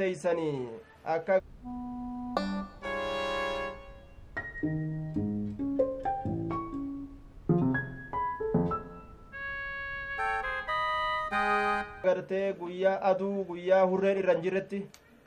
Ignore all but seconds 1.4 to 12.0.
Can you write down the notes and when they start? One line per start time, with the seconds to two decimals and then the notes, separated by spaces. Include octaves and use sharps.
1.62 B3
2.37 G3 D4
2.83 G#2 G3 F4 C#5
4.37 A#6
4.63 D#3
5.16 G#2
5.59 C#4
5.79 C5
6.05 G5
6.25 A1
6.51 C#6
6.72 C#4
7.49 F3
7.61 C3
7.74 G#6
8.13 B5
8.40 A4
8.54 F2
8.71 E6
9.33 C#5
10.18 A4 G5
10.43 G#4 C5
10.68 D#5 B5
11.32 G#3 G#4 D#5 G5